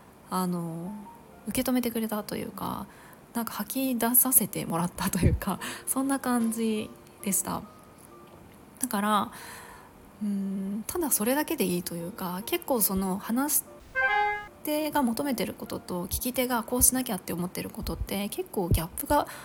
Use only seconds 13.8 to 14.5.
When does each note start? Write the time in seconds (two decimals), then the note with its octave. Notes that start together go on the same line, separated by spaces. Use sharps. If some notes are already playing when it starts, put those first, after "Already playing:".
13.96 C5
14.02 G5
14.08 G#4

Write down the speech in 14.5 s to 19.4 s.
手が求めてることと聞き手がこうしなきゃって思ってることって結構ギャップが